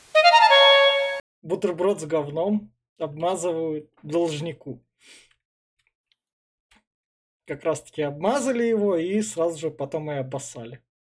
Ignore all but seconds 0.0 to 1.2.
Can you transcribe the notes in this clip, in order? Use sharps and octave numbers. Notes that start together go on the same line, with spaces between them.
D#5
F5
A#5
A5
C#5